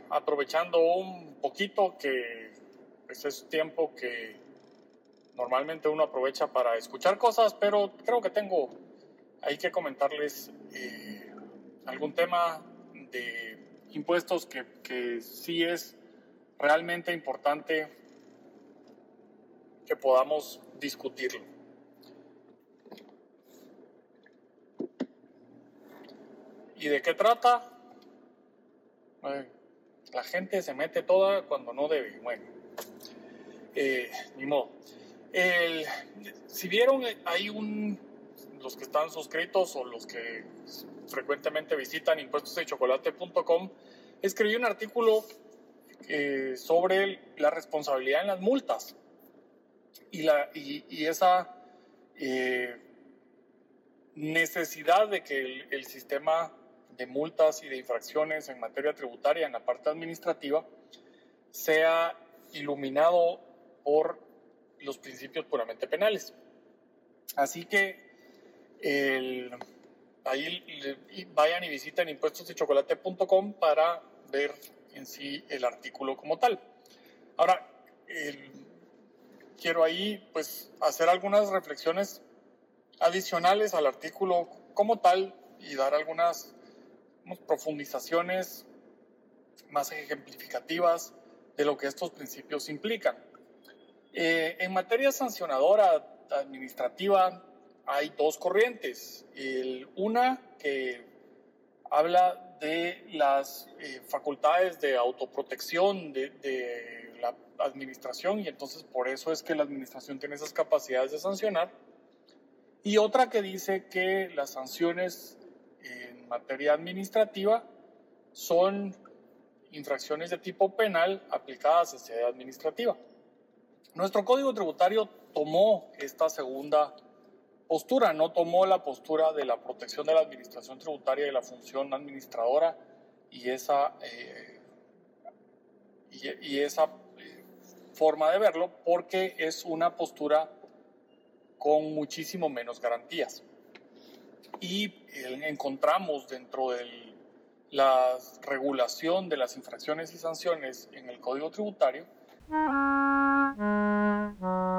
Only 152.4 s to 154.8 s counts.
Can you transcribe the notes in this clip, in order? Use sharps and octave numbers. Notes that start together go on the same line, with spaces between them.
D#4
C4
C#4
G#3
F#3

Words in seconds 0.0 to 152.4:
aprovechando un poquito que pues, es tiempo que normalmente uno aprovecha para escuchar cosas, pero creo que tengo hay que comentarles eh, algún tema de impuestos que, que sí es realmente importante que podamos discutirlo. ¿Y de qué trata? la gente se mete toda cuando no debe. Bueno, eh, ni modo. El, si vieron, hay un, los que están suscritos o los que frecuentemente visitan impuestosdechocolate.com, escribí un artículo eh, sobre la responsabilidad en las multas y, la, y, esa eh, necesidad de que el, el, sistema de multas y de infracciones en materia tributaria en la parte administrativa sea iluminado por los principios puramente penales. Así que el, ahí vayan y visiten impuestosdechocolate.com para ver en sí el artículo como tal. Ahora, quiero ahí pues hacer algunas reflexiones adicionales al artículo como tal y dar algunas profundizaciones más ejemplificativas de lo que estos principios implican. Eh, en materia sancionadora administrativa hay dos corrientes. El, una que habla de las eh, facultades de autoprotección de, de la administración y entonces por eso es que la administración tiene esas capacidades de sancionar. Y otra que dice que las sanciones en materia administrativa son infracciones de tipo penal aplicadas en sede administrativa. Nuestro código tributario tomó esta segunda postura, no tomó la postura de la protección de la administración tributaria y la función administradora y esa, eh, y esa forma de verlo porque es una postura con muchísimo menos garantías. Y encontramos dentro de la regulación de las infracciones y sanciones en el Código Tributario,